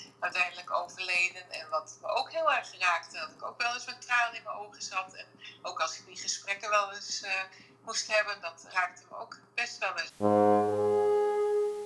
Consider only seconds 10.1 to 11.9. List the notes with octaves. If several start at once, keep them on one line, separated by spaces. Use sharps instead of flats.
G#2
G#4